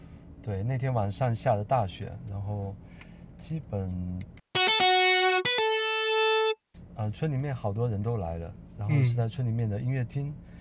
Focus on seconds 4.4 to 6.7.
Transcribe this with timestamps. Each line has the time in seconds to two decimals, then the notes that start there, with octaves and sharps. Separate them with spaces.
4.55 F#4
4.68 A4
4.80 F#4
5.45 B4
5.58 A4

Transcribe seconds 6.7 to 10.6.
呃村里面好多人都来了，然后嗯是在村里面的音乐厅，